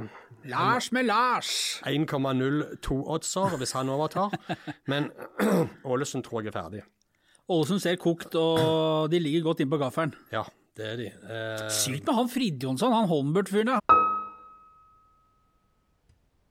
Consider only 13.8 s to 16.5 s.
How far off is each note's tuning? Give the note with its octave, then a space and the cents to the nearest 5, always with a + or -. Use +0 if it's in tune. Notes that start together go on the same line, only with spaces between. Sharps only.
D#6 +40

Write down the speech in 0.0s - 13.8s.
Lars med Lars! 1,02-oddser hvis han overtar. Men Ålesund tror jeg er ferdig. Ålesund ser kokt, og de ligger godt inn på gaffelen. Ja, det er de. Eh... Sykt med han Fridtjonsson, han Holmbert-fyren der.